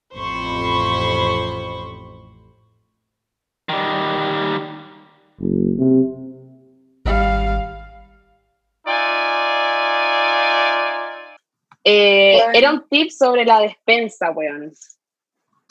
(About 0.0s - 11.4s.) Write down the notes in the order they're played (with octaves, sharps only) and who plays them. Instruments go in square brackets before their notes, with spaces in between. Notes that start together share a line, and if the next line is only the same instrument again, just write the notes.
[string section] A1 F2 C5 B5 C#6
[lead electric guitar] D#3 G3
[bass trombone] F#1
C3
[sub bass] G#1 [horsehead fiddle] G3 F5
[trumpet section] D#4 F4 D5 E5 G#5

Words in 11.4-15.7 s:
Eh, era un tip sobre la despensa, weón.